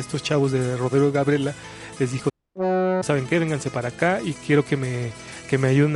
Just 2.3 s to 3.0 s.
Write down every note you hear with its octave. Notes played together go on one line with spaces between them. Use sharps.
F#3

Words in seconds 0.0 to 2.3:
estos chavos de Rodrigo Gabriela, les dijo,